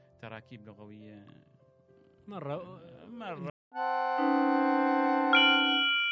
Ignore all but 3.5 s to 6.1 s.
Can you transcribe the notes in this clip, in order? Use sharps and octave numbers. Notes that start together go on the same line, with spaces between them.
C4 F#5 A5
C#4 D#4 B4
F6 D7 F#7